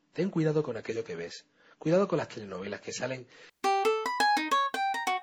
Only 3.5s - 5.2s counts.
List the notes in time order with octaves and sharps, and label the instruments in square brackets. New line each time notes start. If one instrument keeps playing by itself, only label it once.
[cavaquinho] G4
A4
B5
G#5
D#4
C#5
G5
A#5
F#4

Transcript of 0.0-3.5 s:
Ten cuidado con aquello que ves. Cuidado con las telenovelas que salen,